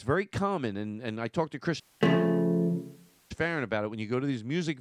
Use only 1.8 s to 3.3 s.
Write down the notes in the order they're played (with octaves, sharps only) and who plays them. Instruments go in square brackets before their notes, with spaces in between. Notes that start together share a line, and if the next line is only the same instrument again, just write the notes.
[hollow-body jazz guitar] C#3 F3 A3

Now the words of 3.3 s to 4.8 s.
Farren about it. When you go to these music